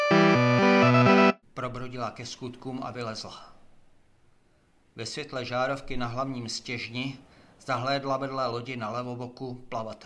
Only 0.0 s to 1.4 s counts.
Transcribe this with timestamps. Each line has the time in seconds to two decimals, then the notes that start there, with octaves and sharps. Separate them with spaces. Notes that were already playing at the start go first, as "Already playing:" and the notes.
Already playing: D5
0.11 E3 G3
0.35 B2
0.59 G3 B3
0.82 B2 E5
0.94 E5
1.06 G3 B3 E5
1.18 E5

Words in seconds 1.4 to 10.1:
probrodila ke skutkům a vylezla. Ve světle žárovky na hlavním stěžni zahlédla vedle lodi na levoboku plavat